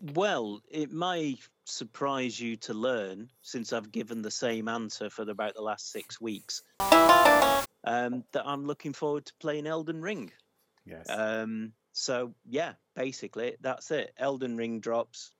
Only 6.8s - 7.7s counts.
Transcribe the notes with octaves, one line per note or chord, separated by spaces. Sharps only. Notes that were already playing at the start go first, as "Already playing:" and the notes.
Already playing: G3
E3 E4
F4
A#3 D4
C#4